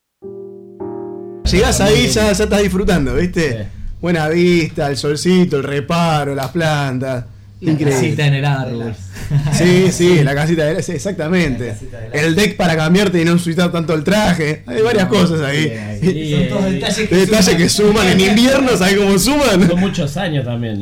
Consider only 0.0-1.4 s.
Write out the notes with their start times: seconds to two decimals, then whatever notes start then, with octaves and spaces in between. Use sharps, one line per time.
0.22 A#2 G3 G4
0.80 A#2 G3 D#4